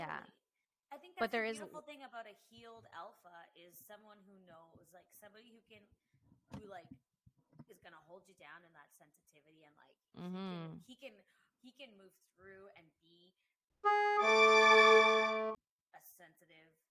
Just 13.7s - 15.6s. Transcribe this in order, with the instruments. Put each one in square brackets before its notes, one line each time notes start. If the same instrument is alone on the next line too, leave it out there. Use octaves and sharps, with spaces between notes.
[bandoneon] G#4
[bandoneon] A3 [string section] A4 D6 A6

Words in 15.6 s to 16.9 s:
a sensitive